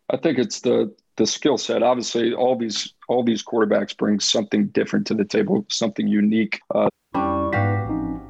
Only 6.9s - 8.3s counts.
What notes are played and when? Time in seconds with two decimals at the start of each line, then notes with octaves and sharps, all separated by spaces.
7.14 F2 G3 C#4 D4 E4 C#6
7.53 G#2 B3 D#4 F#4 G4 B4 F5 B6
7.85 A1 F3 C4 C#4 D#4